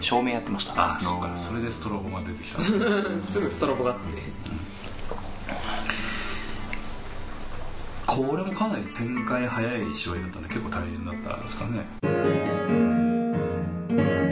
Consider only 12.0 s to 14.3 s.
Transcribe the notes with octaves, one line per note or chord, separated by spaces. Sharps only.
F2 D#3 G#3 C#4 F4
D#4 G#4
C#4
F2 D#3 G#3 A#3
F2 D#3 G#3
A#3
F2 D#3 G#3 C#4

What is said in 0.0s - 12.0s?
照明やってました。ああそうか。それでストロボが出てきた。すぐストロボがあってこれもかなり展開早い芝居だったんで結構大変だったんですかね。